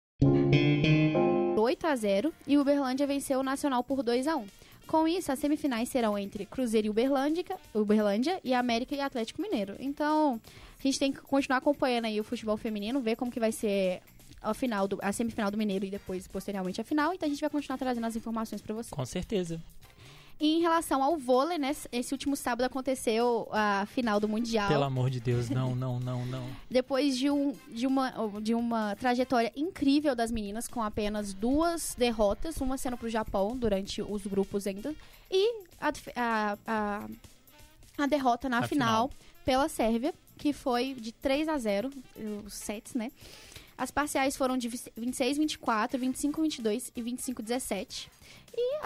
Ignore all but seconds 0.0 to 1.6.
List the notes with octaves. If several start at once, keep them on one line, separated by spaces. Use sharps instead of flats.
C#3 G#3 C4 F4
D3
D#3
G#3 C4 F4